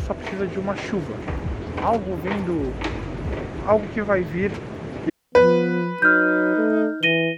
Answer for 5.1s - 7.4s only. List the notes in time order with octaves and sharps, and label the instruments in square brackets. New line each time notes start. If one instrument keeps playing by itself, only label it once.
[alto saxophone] F3 [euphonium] B3 [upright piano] B4
[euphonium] F#3 [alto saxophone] D#4 [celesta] F6 G6
[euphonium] A3
[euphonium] E3 [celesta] A#6 D#7 G7